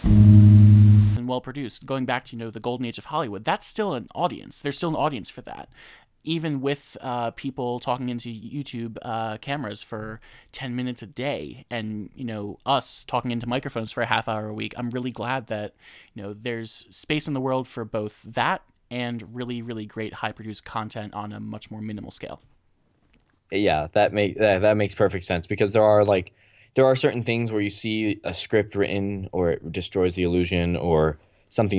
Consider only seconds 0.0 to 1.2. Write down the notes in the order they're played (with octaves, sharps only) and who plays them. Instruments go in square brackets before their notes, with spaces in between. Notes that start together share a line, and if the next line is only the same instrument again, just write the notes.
[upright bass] F#1 G#2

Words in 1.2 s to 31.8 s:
and well produced. Going back to you know the golden age of Hollywood, that's still an audience. There's still an audience for that, even with uh, people talking into YouTube uh, cameras for 10 minutes a day and, you know, us talking into microphones for a half hour a week, I'm really glad that, you know, there's space in the world for both that and really, really great high produced content on a much more minimal scale. Yeah, that make that, that makes perfect sense because there are like there are certain things where you see a script written or it destroys the illusion or something